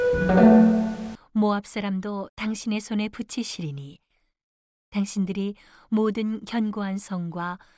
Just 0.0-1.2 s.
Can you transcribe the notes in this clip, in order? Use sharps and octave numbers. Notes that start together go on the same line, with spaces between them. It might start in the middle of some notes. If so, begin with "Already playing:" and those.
Already playing: B4
F#3
E3
F#3
A3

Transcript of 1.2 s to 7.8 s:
모압 사람도 당신의 손에 붙이시리니 당신들이 모든 견고한 성과